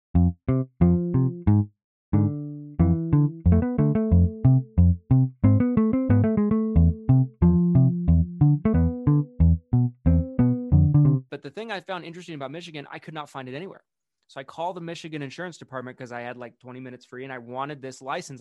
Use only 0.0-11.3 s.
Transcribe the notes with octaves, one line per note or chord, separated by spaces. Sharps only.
F2
C3
F2 F3
C3
G#2
G#2 D3
F2 E3
D3
F2
A3
B3
D3 A3
A3
F2
C3
F2
C3
G#2 C4
B3
A3
C4
G#2 B3
A3
G#3
A3
E2
C3
E2 F3
C3
E2
D3
A3
E2 B3
D3
E2
B2
E2 C4
B2 B3
F2 D3
D3
C3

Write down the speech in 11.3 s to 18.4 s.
But the thing I found interesting about Michigan, I could not find it anywhere. So I called the Michigan Insurance Department because I had like 20 minutes free and I wanted this license.